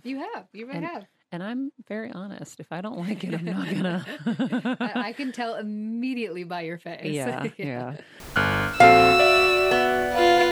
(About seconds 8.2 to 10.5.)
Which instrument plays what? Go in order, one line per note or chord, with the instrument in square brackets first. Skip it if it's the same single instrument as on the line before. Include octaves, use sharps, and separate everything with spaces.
[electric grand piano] G1 F6 F#6
[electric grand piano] A#1 C4 A4 [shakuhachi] F#4 [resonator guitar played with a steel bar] F5 [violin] E6
[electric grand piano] D5 E5
[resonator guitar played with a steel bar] B3
[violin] F4 B4 [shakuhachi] F5